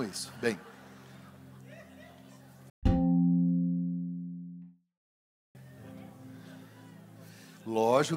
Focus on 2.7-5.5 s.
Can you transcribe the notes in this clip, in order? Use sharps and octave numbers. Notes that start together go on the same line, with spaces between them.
F3 C4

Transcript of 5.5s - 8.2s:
Lógico